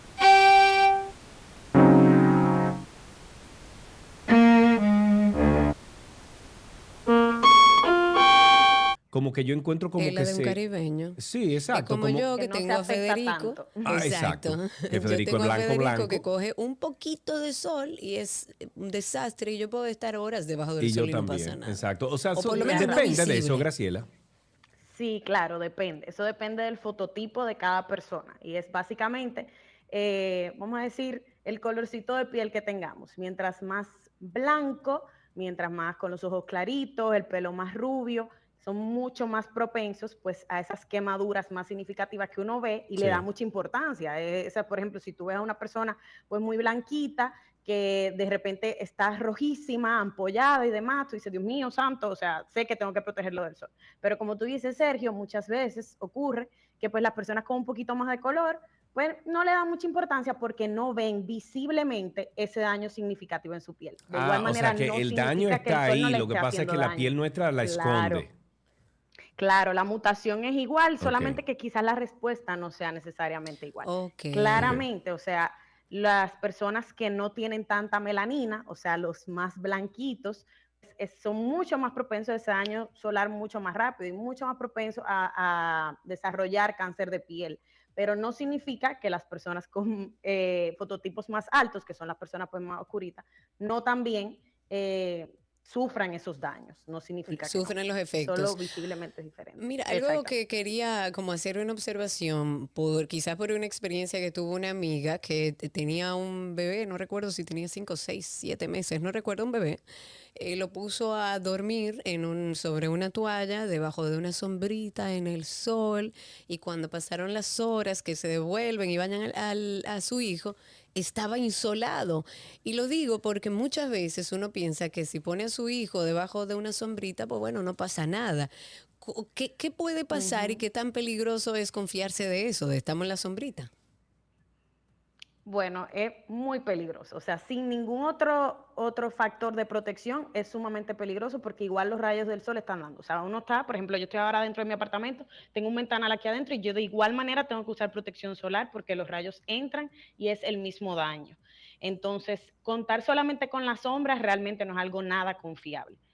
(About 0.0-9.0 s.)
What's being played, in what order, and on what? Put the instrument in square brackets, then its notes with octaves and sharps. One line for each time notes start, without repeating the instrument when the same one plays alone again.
[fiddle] G4 G5
[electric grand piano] C#3 F#3 C4 D#4
[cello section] A#3
G#3
D2
[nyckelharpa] A#3
C#6
F4
G5 C#6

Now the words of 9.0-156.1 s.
como que yo encuentro como es la que de un se... caribeño. Sí, Es exacto. como, yo que, Que no tengo a Federico. tanto. Ah, exacto. Que Yo Federico tengo es a blanco, Federico blanco. que coge un poquito de sol y es un desastre y yo puedo estar horas debajo del Y yo sol y no también, pasa nada. exacto. O sea, O son- depende de eso. Graciela. Sí, claro, depende. Eso depende del fototipo de cada persona. Y es básicamente, eh, vamos a decir, el colorcito de piel que tengamos. Mientras más blanco, mientras más con los ojos claritos, el pelo más rubio, son mucho más propensos pues a esas quemaduras más significativas que uno ve y Sí. le da mucha importancia. Eh, Esa, por ejemplo, si tú ves a una persona pues muy blanquita que de repente está rojísima, ampollada y demás, tú dices, Dios mío, santo, o sea, sé que tengo que protegerlo del sol. Pero como tú dices, Sergio, muchas veces ocurre que pues las personas con un poquito más de color, pues no le dan mucha importancia porque no ven visiblemente ese daño significativo en su piel. De Ah, igual o manera, sea que no el daño que está el no ahí, le lo que pasa es que la piel nuestra la Claro. esconde. Claro, la mutación es igual, solamente que quizás la respuesta no sea necesariamente igual. Claramente, o sea, las personas que no tienen tanta melanina, o sea, los más blanquitos, es- son mucho más propensos a ese daño solar mucho más rápido y mucho más propensos a, a desarrollar cáncer de piel. Pero no significa que las personas con eh, fototipos más altos, que son las personas pues, más oscuritas, no también eh, sufran esos daños. No significa que no. Sufren los efectos. Solo visiblemente es diferente. Mira, algo que quería como hacer una observación, por, quizás por una experiencia que tuvo una amiga que te- tenía un bebé, no recuerdo si tenía cinco, seis, siete meses, no recuerdo un bebé, eh, lo puso a dormir en un, sobre una toalla, debajo de una sombrita, en el sol, y cuando pasaron las horas que se devuelven y bañan al- al- a su hijo, estaba insolado. Y lo digo porque muchas veces uno piensa que si pone a su hijo debajo de una sombrita, pues bueno, no pasa nada. ¿Qué, qué puede pasar y qué tan peligroso es confiarse de eso, de estamos en la sombrita? Bueno, es muy peligroso. O sea, sin ningún otro, otro factor de protección es sumamente peligroso porque igual los rayos del sol están dando. O sea, uno está, por ejemplo, yo estoy ahora dentro de mi apartamento, tengo un ventanal aquí adentro y yo de igual manera tengo que usar protección solar porque los rayos entran y es el mismo daño. Entonces, contar solamente con las sombras realmente no es algo nada confiable.